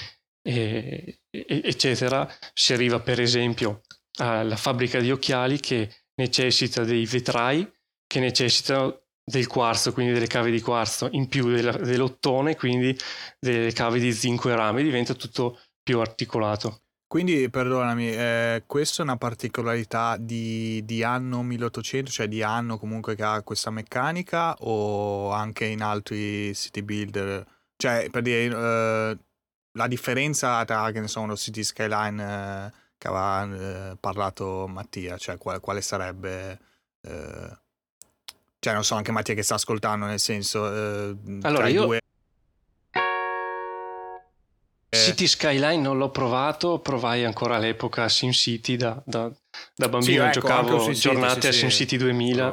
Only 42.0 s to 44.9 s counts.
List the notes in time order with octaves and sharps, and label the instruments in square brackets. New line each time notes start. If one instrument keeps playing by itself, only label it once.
[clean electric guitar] F#4 A#4 C#5